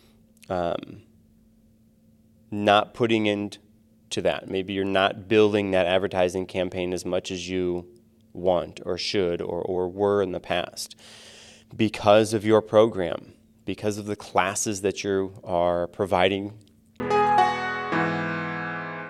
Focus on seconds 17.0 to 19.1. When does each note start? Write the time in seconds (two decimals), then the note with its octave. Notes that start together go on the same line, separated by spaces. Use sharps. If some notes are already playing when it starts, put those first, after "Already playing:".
Already playing: E2 B2 G#3 B3
17.10 G#4 G#5
17.27 G#5
17.38 F#4 F#5
17.92 G#2 E3 B3